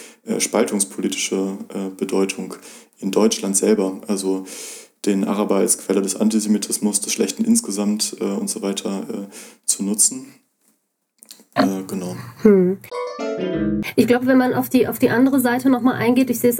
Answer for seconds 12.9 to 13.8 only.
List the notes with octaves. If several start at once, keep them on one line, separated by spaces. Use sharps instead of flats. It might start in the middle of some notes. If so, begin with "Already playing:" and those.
B4 D5 C6 C#6
D5
A#3 C#4 A4 E5 F5
E3 F#3 A3 C4 D4 E4
C2 D#3 E3 G#3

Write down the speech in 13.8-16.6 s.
Ich glaube, wenn man auf die, auf die andere Seite nochmal eingeht, ich sehe es